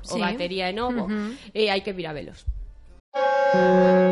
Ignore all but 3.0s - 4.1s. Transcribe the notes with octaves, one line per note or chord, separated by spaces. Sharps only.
C5 C#5 G#5
F#3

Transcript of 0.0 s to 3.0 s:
sí. o batería de novo, uh eh, -huh. e hai que vir a velos.